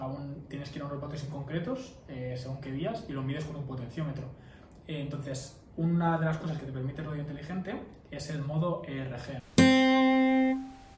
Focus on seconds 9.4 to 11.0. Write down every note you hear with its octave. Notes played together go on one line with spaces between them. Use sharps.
C4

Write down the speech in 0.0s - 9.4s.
Aún tienes que ir a unos vatios en concretos, eh, según qué días, y lo mides con un potenciómetro. Entonces, una de las cosas que te permite el rodillo inteligente es el modo ERG,